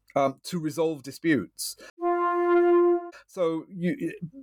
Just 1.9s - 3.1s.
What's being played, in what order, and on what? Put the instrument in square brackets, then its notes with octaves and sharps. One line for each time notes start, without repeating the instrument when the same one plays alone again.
[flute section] F4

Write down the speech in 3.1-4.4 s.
So you,